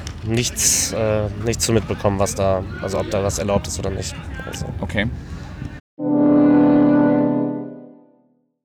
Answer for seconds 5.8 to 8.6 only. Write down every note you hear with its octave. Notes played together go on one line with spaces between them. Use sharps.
C3 E3 G#3 B3 D4